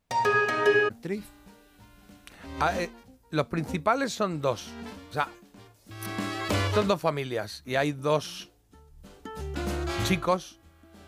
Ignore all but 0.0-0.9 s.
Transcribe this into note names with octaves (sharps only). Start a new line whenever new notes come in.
A#5
G#4
D#4
G#4